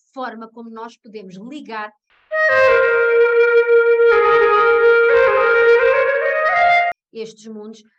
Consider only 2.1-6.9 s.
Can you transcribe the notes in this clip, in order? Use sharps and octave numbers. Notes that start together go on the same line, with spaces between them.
D#5
C5
A#4
A#4
G#4
A#4
G#4
A#4
A#4
C#5
C5
G#4
A#4
A#4
C5
C#5
C#5
D#5
F#5
F5